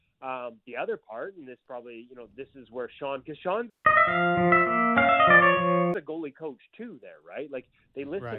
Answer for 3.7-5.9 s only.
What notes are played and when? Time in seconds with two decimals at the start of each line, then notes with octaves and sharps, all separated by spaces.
3.86 D#5
3.97 E5
4.07 F3 F5
4.37 F3
4.52 E5
4.67 A#3
4.97 C#4 F5
5.09 E5
5.20 D#5
5.27 F3 D5
5.42 C#5
5.57 F3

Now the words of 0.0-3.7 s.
um, the other part, and this probably, you know, this is where Sean, because Sean's